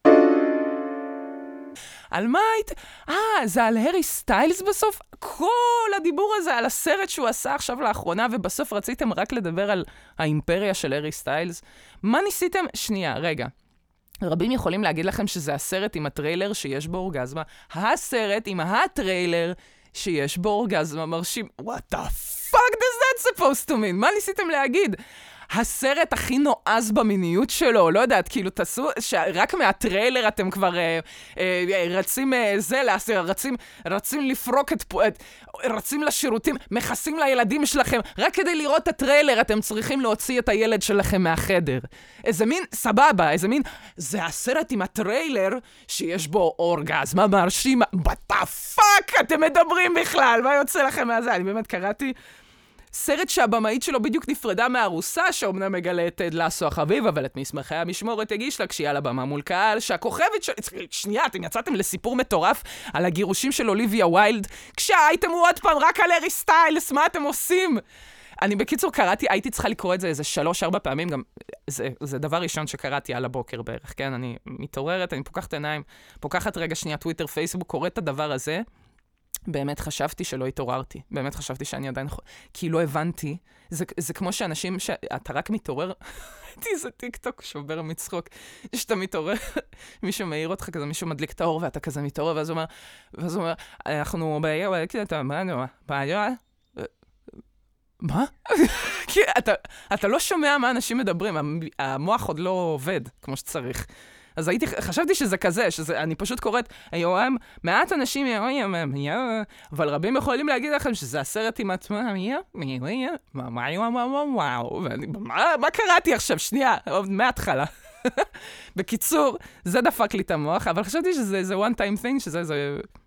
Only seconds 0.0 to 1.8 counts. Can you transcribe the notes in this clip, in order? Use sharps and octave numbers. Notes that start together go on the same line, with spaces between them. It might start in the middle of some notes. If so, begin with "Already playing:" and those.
C#4 D4 F4 F#4 A4 D#5